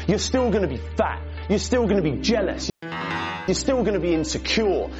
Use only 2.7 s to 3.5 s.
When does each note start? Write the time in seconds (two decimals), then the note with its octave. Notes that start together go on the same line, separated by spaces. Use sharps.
2.82 E3
2.92 E2
3.01 F#2
3.10 E2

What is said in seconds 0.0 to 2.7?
You're still going to be fat. You're still going to be jealous.